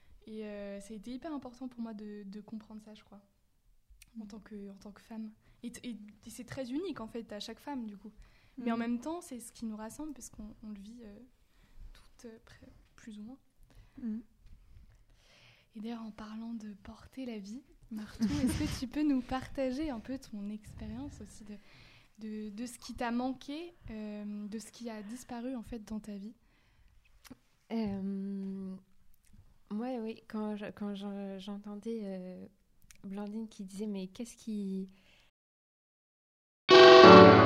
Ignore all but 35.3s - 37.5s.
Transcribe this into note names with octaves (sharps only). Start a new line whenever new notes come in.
E3 F#4 G4
F#2 A2 D3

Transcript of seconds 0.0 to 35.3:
Et ça a été hyper important pour moi de, de comprendre ça, je crois, en tant que, en tant que femme. Et, et, c'est très unique en fait à chaque femme du coup. Mais en mm. même temps, c'est ce qui nous rassemble parce qu'on le vit toutes plus ou moins. Mm. Et d'ailleurs, en parlant de porter la vie, Martou, est-ce que tu peux nous partager un peu ton expérience aussi de, ce qui t'a manqué, euh, de ce qui a disparu en fait dans ta vie euh, Ouais, oui, quand, j'entendais euh, Blandine qui disait mais qu'est-ce qui